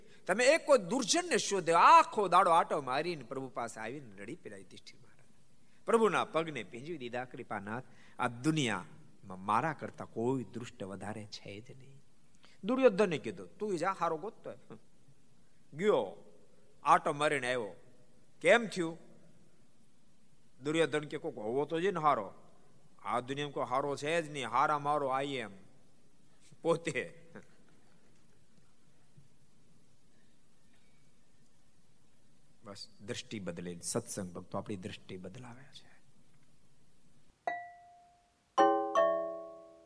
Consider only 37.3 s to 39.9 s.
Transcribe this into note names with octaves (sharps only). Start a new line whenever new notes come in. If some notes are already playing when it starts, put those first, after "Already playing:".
F5
E4 G#4 C#5 G5 C6
D5 E5 C#6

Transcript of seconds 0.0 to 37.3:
તમે એક કોઈ દુર્જનને શોધ્યો આખો દાડો આટો મારીને પ્રભુ પાસે આવીને રડી પેલા યુધિષ્ઠિર મહારાજ. પ્રભુના પગને ભીંજવી દીધા, કૃપાનાથ, આ દુનિયામાં મારા કરતા કોઈ દુષ્ટ વધારે છે જ નહીં. દુર્યોધને કીધું, તું જા, હારો ગોતતો ગયો, આટો મારીને આવ્યો. કેમ થયું? દુર્યોધન કે કોક, હોવો તો છે ને હારો. આ દુનિયામાં કોઈ હારો છે જ નહીં. હારા મારો આઈ એમ. પોતે. બસ, દ્રષ્ટિ બદલે સત્સંગ ભક્તો આપણી દ્રષ્ટિ બદલાવે છે.